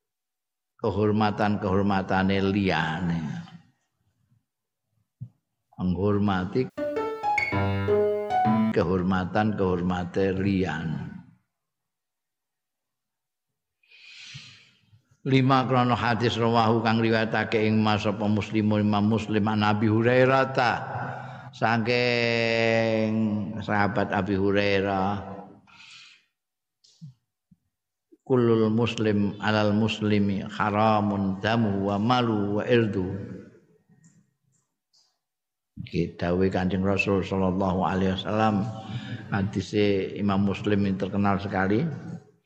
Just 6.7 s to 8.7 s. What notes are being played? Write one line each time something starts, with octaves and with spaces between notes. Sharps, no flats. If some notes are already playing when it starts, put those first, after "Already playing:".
D4
A4
G#5
C#7
G2
G#3
F#5
A2